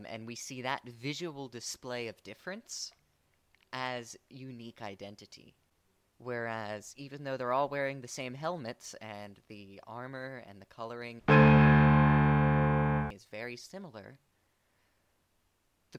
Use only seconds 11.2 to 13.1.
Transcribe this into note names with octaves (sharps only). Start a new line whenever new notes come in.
D2 A4 C5 G#6 D#7